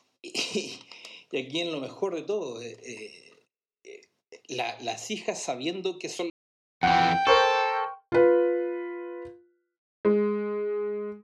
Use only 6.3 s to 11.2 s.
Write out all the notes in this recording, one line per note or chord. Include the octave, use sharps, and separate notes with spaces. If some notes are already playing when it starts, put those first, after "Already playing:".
F2 E3 F#5 G5
A4 A#4 C5 C#6
F4 B4
G#3